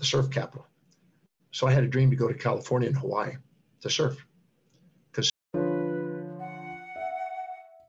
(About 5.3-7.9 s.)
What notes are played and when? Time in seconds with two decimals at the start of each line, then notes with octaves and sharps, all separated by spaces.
5.54 D3 F3 B4 C#5
6.40 F#5
6.96 E5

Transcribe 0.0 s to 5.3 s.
surf capital. So I had a dream to go to California and Hawaii to surf because